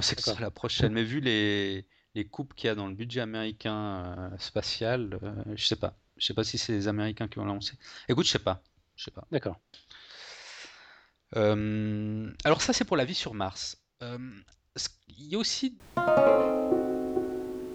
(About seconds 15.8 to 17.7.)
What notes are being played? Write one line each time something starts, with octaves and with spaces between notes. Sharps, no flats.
F4
D#4
C#4
C4 A4
F#4
F#4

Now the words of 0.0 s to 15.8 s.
sait que ce sera la prochaine. Mais vu les, les coupes qu'il y a dans le budget américain euh, spatial, euh, je sais pas. Je sais pas si c'est les Américains qui vont lancé. Écoute, je sais pas. Je sais pas. D'accord. Euh, alors ça c'est pour la vie sur Mars. Euh, il y a aussi